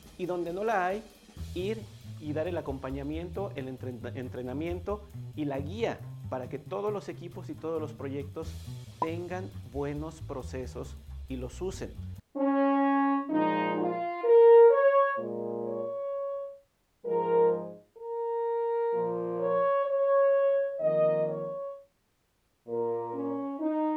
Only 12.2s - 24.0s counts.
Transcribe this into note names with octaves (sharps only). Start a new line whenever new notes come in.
C#4
A#2 F3 G#3 D#4
F4
A#4
C#5
A#2 G#3
C#5
G#2 F3 G#3 A#4
A#4
A#2 F3 A#3
C#5
C#5
F2 D#3 A#3 D#5
C#5
A#2 A#3 A#4
C#4
D#4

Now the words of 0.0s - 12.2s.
y donde no la hay, ir y dar el acompañamiento, el entrenamiento y la guía para que todos los equipos y todos los proyectos tengan buenos procesos y los usen.